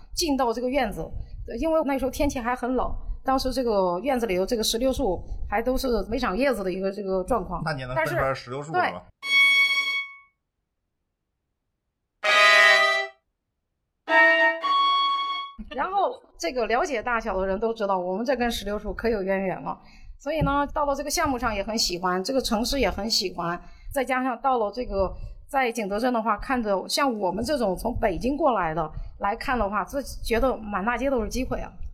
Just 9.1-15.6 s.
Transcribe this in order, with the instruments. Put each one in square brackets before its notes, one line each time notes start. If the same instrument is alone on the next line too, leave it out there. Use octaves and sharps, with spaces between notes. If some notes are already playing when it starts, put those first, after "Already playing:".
[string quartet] C#6
[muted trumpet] G#3 [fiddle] G4 E5 [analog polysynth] D#5
[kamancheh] E4 A#5
C#6